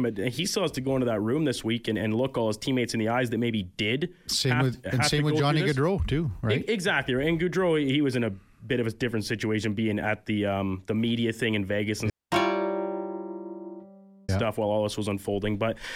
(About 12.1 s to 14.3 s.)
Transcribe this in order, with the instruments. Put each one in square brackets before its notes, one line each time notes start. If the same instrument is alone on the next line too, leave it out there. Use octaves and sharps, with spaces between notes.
[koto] G3 C#5 D5 [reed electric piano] E4 F4 A#5